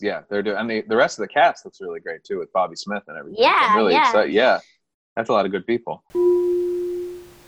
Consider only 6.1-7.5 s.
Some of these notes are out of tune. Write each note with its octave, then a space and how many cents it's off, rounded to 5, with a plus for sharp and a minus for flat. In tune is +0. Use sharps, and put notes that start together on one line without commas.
F4 +25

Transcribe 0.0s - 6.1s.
Yeah, they're doing, and the, the rest of the cast looks really great too with Bobby Smith and everything. Yeah, I'm really yeah. excited. Yeah, that's a lot of good people.